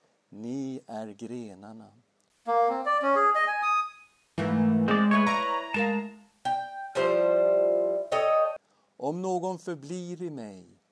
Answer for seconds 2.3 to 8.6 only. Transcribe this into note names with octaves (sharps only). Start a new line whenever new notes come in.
A#3
C4
D5
C#4
G#4
D#5
G#5
D#6
G#2 E3 A3 A#3
G#3 C4 D5
A3 E4 G#4 B4 C#5
E4 D5 A#5
G#3 A#4 F5 A5
G5
F3 G3 E4 C5
A4 C#5 D#5 G5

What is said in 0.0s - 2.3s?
ni är grenarna.